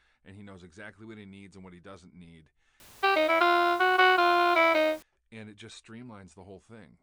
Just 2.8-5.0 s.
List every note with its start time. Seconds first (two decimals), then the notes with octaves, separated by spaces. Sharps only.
3.03 G4
3.16 D#4
3.28 E4
3.41 F4
3.80 F#4
3.98 F#4
4.18 F4
4.56 E4
4.75 D#4